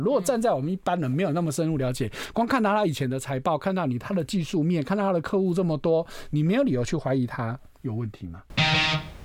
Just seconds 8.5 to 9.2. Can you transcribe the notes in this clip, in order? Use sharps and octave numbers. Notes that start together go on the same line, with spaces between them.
D#3
D#3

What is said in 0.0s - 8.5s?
如果站在我们一般人没有那么深入了解，光看到他以前的财报，看到你他的技术面，看到他的客户这么多，你没有理由去怀疑他有问题嘛？